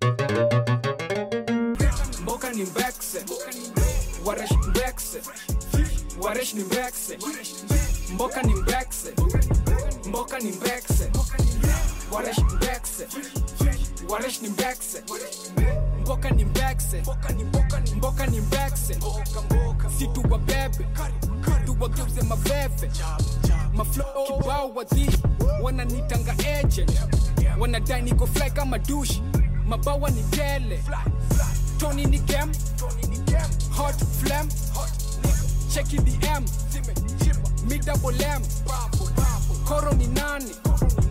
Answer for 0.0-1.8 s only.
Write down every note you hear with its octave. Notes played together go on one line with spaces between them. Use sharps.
B2
C#3
G#2
A#2
B2
B2
C#3
E3
G3
G#3
A#3
A#3